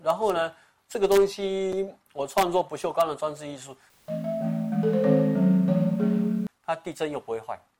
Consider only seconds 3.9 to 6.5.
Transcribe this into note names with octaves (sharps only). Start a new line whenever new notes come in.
E3 A3 C4 D#5
E5
E3 A3 C#4
E3 G#3 C#4
A4
C5
D#3 G#3 C4 C#5
F#3 C#4
E3 A3 C#4 C#5
F#3 A3 C#4 G#4
F#3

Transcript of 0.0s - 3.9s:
然后呢，这个东西我创作不锈钢的装置艺术，